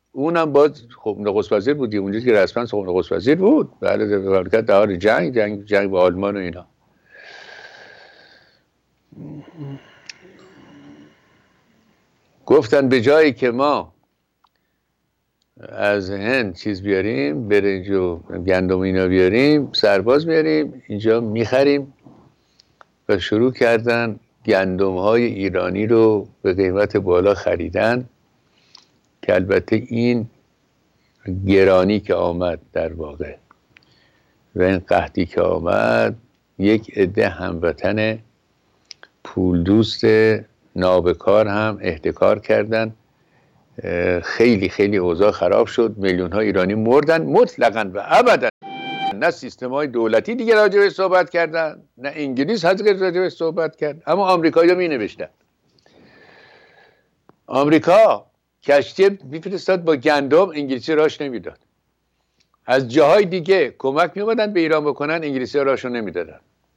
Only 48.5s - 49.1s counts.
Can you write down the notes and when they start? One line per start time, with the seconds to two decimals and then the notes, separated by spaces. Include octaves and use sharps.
48.67 G5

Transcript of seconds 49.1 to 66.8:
نه سیستم های دولتی دیگه راجع صحبت کردن نه انگلیس راجع صحبت کرد اما آمریکایی می نوشتن آمریکا کشتی میفرستاد با گندم انگلیسی راش نمی‌داد. از جاهای دیگه کمک میومدن به ایران بکنن انگلیسی راشو نمی‌دادن.